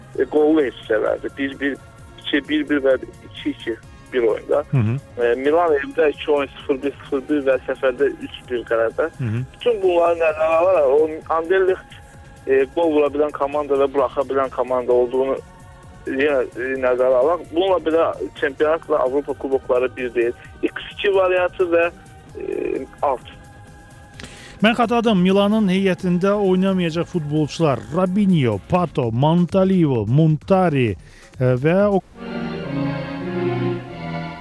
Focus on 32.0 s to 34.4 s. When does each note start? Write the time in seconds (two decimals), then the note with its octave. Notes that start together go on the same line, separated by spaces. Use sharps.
32.11 E2 F#3 A#3 D4 G4 F6
32.58 E2 C#3 C#4 D#4 C5 C#7
33.13 B2 F3 F#3 C#4 F4 F#4
33.82 E2 D4 F5 B5 C#7